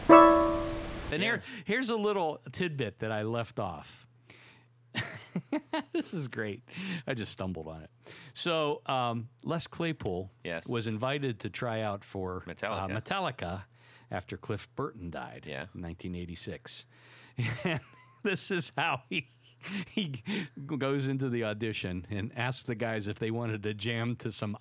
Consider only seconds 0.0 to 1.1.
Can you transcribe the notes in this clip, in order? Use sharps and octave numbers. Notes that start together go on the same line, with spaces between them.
E4 C#5 D5 B5 C#6 E6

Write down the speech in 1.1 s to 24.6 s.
And Yeah. here, here's a little tidbit that I left off. this is great. I just stumbled on it. So, um, Les Claypool Yes. was invited to try out for Metallica. Uh, Metallica after Cliff Burton died Yeah. in 1986. And this is how he he goes into the audition and asks the guys if they wanted to jam to some